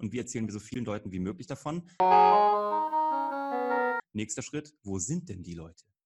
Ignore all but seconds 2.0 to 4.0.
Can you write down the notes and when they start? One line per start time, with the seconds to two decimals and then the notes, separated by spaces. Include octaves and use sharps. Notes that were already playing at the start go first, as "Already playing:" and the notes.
Already playing: F#3
2.11 G#4
2.31 G#3
2.51 G#3
2.71 D#4
2.91 D#4
3.11 C#4
3.31 C#4
3.51 B3
3.70 A#4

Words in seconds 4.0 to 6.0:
Nächster Schritt, wo sind denn die Leute?